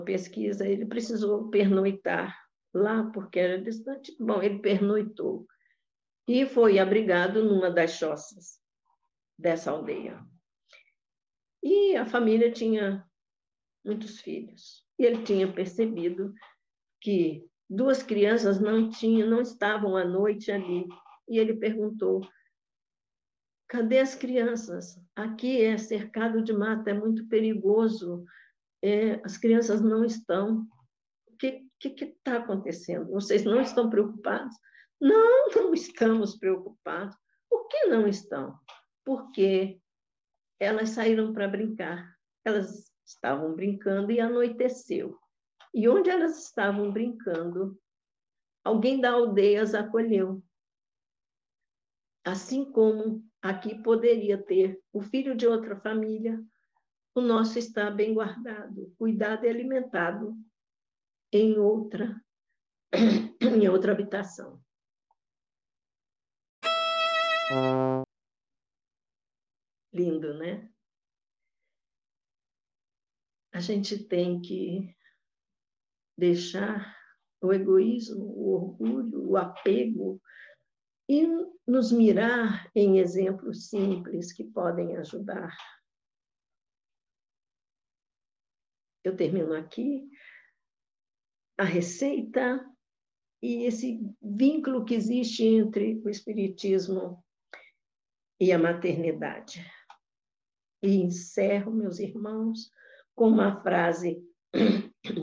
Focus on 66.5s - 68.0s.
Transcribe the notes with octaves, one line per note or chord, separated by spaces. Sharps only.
E5
C3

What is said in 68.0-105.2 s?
Lindo, né? A gente tem que deixar o egoísmo, o orgulho, o apego e nos mirar em exemplos simples que podem ajudar. Eu termino aqui a receita e esse vínculo que existe entre o Espiritismo e a maternidade. E encerro, meus irmãos, com uma frase